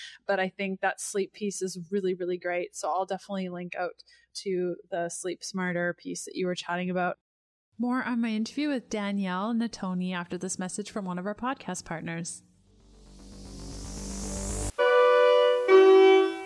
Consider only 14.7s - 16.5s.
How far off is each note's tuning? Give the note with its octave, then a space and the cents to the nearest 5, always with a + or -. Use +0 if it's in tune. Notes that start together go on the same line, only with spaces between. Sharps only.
F#4 +0 B4 +5 D5 +0
E4 +10 G4 -45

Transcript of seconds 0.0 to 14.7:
But I think that sleep piece is really, really great. So I'll definitely link out to the Sleep Smarter piece that you were chatting about. More on my interview with Danielle Natoni after this message from one of our podcast partners.